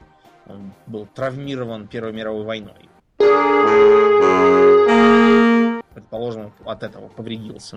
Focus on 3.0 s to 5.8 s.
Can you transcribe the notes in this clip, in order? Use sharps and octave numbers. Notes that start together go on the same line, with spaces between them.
D3 D4 G#4 A#4
A2
F#2
A#3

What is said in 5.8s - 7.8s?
Предположим, от этого повредился.